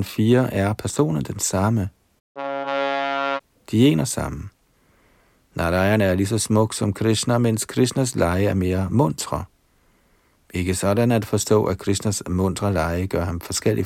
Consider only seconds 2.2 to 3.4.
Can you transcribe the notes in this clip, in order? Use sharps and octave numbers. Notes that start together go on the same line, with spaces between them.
C#3
C#3